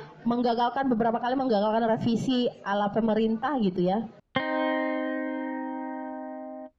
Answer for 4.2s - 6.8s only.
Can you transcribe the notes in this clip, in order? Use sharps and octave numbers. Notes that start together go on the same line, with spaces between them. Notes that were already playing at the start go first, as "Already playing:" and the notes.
C4 D#4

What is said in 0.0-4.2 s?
menggagalkan beberapa kali menggagalkan revisi ala pemerintah gitu ya.